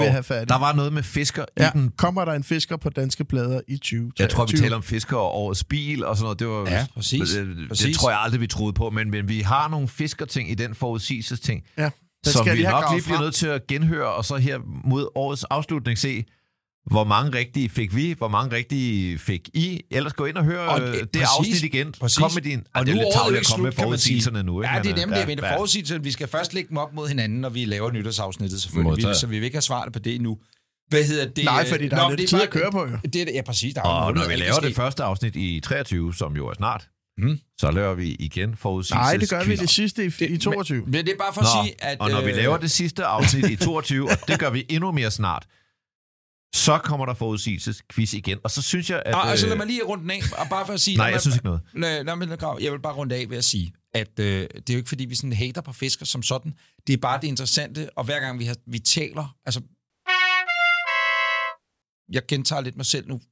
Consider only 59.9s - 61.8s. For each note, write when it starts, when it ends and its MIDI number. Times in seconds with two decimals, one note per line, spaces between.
60.08 60.40 66
60.47 60.80 77
60.87 61.48 72
60.87 61.48 73
60.87 61.48 76
60.87 61.48 83
60.87 61.48 84